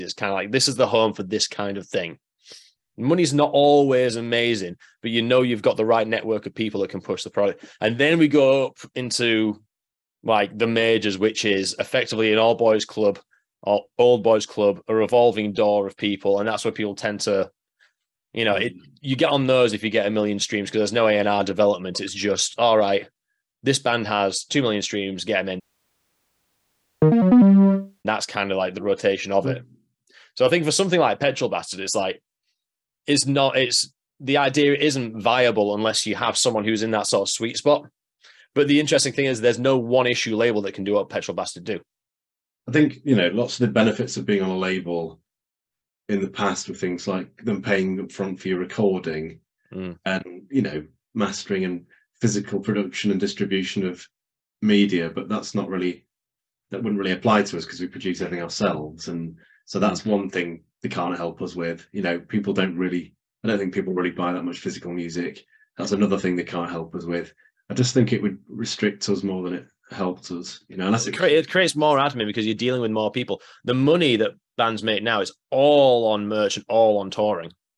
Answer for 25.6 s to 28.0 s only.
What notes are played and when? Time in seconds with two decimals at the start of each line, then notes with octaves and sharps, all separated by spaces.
27.02 D#3
27.12 A#3
27.22 F#3
27.32 B3
27.41 G3